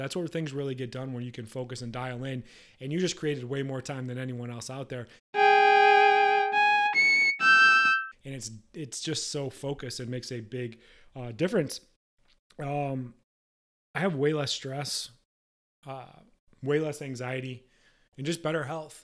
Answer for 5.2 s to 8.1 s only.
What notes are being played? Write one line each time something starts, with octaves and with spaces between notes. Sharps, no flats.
G#4 G5
G#5
C#7
E6 G6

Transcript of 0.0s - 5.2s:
That's where things really get done when you can focus and dial in. And you just created way more time than anyone else out there.